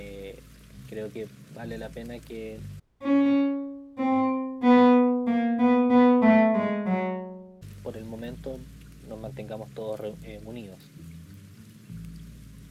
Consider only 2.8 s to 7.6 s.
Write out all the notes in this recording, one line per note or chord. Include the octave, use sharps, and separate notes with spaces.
C#4
C4
B3
A#3
B3
B3
A3
G#3
F#3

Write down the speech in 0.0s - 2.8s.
Creo que vale la pena que